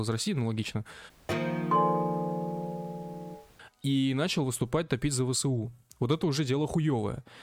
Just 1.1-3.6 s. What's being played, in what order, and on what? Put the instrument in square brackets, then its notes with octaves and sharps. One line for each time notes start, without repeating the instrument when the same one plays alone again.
[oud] D#3 F3 A#3 [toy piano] E5
[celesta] A4 D5 G#5 [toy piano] C6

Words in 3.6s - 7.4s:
и начал выступать, топить за ВСУ. Вот это уже дело хуевое.